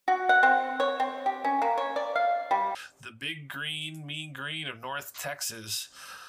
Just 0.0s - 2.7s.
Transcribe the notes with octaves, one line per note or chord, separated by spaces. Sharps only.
F#4
F#5
C4
C#5
C4
G4
C#4
A#3
C#5
D5
F5
G3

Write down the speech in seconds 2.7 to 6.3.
The Big Green, Mean Green of North Texas